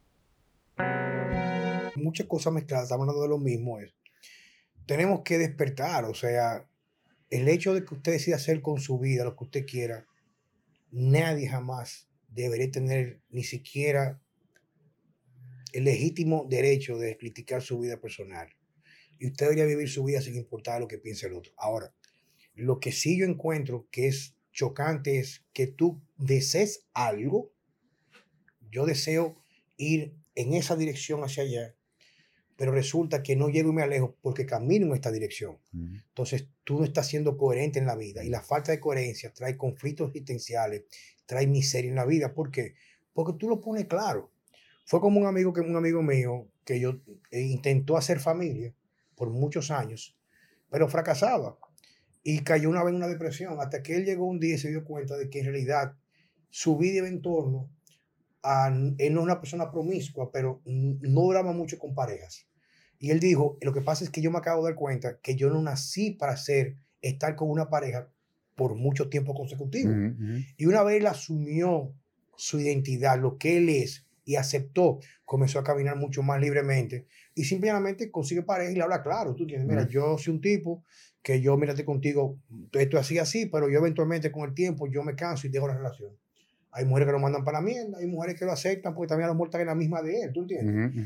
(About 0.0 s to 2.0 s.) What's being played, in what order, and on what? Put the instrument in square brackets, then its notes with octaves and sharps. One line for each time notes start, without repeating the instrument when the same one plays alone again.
[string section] C3 G#3 [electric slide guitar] F#3 B3
[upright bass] F3 [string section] A#4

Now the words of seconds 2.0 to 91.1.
muchas cosas mezcladas, estamos hablando de lo mismo, es, tenemos que despertar, o sea, el hecho de que usted decida hacer con su vida lo que usted quiera, nadie jamás debería tener ni siquiera el legítimo derecho de criticar su vida personal. Y usted debería vivir su vida sin importar lo que piense el otro. Ahora, lo que sí yo encuentro que es chocante es que tú desees algo. Yo deseo ir en esa dirección hacia allá, pero resulta que no llego y me alejo porque camino en esta dirección. Entonces tú no estás siendo coherente en la vida y la falta de coherencia trae conflictos existenciales, trae miseria en la vida. ¿Por qué? Porque tú lo pones claro. Fue como un amigo, que, un amigo mío que yo eh, intentó hacer familia por muchos años, pero fracasaba y cayó una vez en una depresión, hasta que él llegó un día y se dio cuenta de que en realidad su vida iba en torno a, él no es una persona promiscua, pero no duraba mucho con parejas. Y él dijo, lo que pasa es que yo me acabo de dar cuenta que yo no nací para ser, estar con una pareja por mucho tiempo consecutivo. Y una vez él asumió su identidad, lo que él es, y aceptó, comenzó a caminar mucho más libremente y simplemente consigue pareja y le habla claro. Tú tienes, mira, yo soy un tipo que yo, mírate contigo, esto así, así, pero yo eventualmente con el tiempo yo me canso y dejo la relación. Hay mujeres que lo mandan para la mierda, hay mujeres que lo aceptan porque también a lo mejor están en la misma de él, ¿tú entiendes?